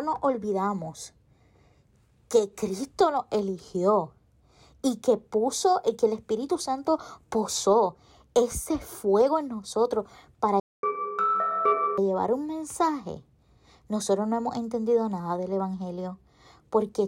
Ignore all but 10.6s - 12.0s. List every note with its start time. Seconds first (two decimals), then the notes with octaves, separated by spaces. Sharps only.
10.83 G#4
11.19 E6
11.40 E5
11.65 G#4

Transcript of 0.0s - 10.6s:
nos olvidamos que Cristo nos eligió y que puso y que el Espíritu Santo posó ese fuego en nosotros para